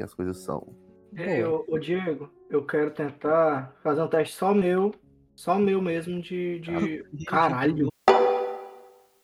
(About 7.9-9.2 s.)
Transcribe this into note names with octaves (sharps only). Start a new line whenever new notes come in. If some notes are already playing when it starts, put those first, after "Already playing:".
G4 B4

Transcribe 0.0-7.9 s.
as coisas são. Ei, ô, ô, Diego, eu quero tentar fazer um teste só meu, só meu mesmo de. de... Caralho,